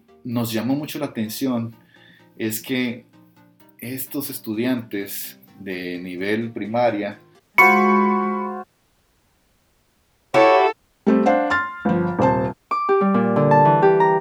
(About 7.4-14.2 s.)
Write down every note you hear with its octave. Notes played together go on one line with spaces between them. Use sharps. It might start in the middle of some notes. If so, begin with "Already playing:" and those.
G#3 F4 F#4 C5 B5 C#6 C#7
E4 F#4 G4 A4 C#5
G3 A3 C4
D4 C5 F5 F#5
C6 F6 A6
G1 F3
D#1 C3 C5 A5
D6
G4
G3
A#2
D3
A5
E3
G4
A#5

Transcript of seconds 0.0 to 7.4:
nos llamó mucho la atención es que estos estudiantes de nivel primaria